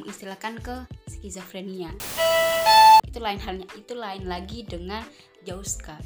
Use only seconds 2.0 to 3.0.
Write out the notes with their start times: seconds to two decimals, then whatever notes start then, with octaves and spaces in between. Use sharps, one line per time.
2.18 E5 B5
2.66 A5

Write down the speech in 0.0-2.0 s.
mengistilahkan ke skizofrenia.